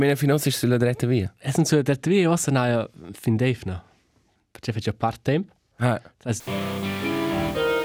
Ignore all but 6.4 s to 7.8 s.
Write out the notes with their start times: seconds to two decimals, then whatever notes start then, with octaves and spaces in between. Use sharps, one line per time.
6.48 G2 C3 E3 D5
6.83 D3 G3
7.01 C#3 E4 G#4 D7
7.32 A#1 D#2
7.55 D#4 E4 A#4 C5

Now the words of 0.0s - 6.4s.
meine Finanz ist sulla dritte via. Es sind so der drie osa na fin defna. Perché fece part-time. Ah, Als